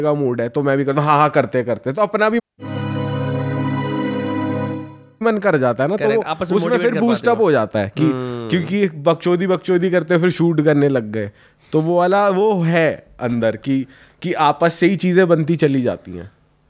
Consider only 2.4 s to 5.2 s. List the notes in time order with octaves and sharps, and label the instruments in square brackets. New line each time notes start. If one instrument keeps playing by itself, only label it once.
[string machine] G#2 C#3 C4 D#4 B4 B5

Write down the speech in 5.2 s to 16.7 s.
मन कर जाता है ना तो उसमें फिर कर बूस्ट अप हो। हो जाता है कि क्योंकि बकचोदी बकचोदी करते फिर शूट करने लग गए। तो वो वाला वो है अंदर की कि आपस से ही चीज़ें बनती चली जाती हैं।